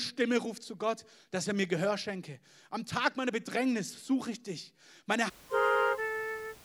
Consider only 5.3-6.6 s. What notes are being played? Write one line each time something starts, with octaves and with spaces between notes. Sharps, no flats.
G#4 A#4 C5 C6
A4